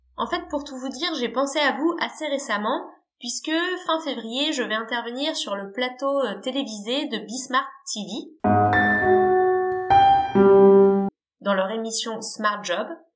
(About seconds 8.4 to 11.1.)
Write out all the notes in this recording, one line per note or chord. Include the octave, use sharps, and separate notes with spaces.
G#2
A6
F#4
G5
G3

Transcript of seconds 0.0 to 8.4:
En fait, pour tout vous dire, j'ai pensé à vous assez récemment, puisque fin février, je vais intervenir sur le plateau euh, télévisé de Bismarck TV,